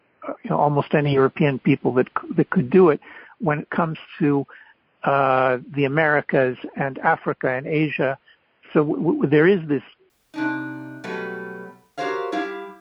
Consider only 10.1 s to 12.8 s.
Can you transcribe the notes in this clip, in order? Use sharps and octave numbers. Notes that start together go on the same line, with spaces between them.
C3 D4 D#4
B2 F#3 G3 A3 B4
F#4 G4 A#4 C5 C#5 F5
G3 E4 G4 F5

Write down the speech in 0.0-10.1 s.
uh, you know, almost any European people that that could do it when it comes to uh, the Americas and Africa and Asia. So w- w- there is this